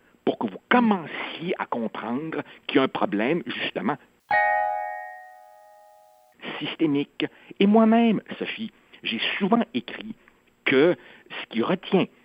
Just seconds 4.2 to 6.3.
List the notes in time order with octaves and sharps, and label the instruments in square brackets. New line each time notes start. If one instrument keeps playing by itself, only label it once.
[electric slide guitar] D#5 F#5 G#5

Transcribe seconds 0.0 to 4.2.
Pour que vous commenciez à comprendre qu'il y a un problème, justement,